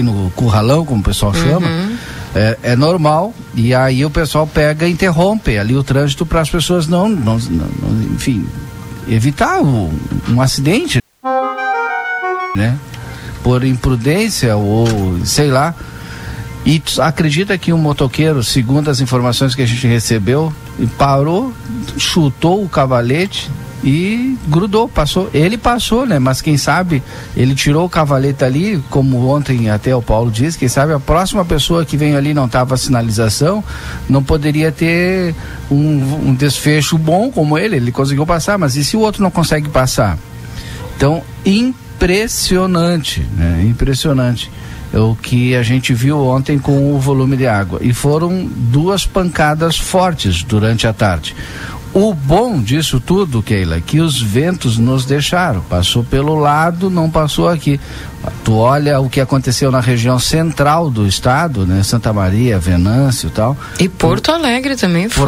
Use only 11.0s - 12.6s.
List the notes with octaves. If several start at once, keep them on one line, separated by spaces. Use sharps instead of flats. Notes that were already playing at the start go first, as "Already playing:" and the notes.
C4
G#4
G5
A#4
F#5
F#5
F#4
C#6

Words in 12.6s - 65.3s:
né? Por imprudência ou sei lá. E acredita que um motoqueiro, segundo as informações que a gente recebeu, parou, chutou o cavalete e grudou, passou. Ele passou, né? Mas quem sabe ele tirou o cavalete ali, como ontem até o Paulo disse, quem sabe a próxima pessoa que vem ali não estava sinalização, não poderia ter um, um desfecho bom como ele, ele conseguiu passar, mas e se o outro não consegue passar? Então, impressionante, né? Impressionante o que a gente viu ontem com o volume de água. E foram duas pancadas fortes durante a tarde. O bom disso tudo, Keila, é que os ventos nos deixaram. Passou pelo lado, não passou aqui. Tu olha o que aconteceu na região central do estado, né? Santa Maria, Venâncio e tal. E Porto Alegre também foi.